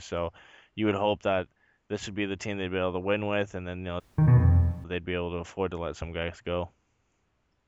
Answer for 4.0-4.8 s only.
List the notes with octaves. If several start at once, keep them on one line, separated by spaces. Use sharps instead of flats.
D#3
B2
F2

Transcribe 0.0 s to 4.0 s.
So you would hope that this would be the team they'd be able to win with, and then you know